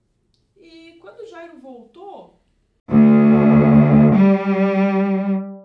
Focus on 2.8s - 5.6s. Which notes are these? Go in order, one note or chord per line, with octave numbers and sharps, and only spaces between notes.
D2
G3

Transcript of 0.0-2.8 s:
E quando o Jairo voltou,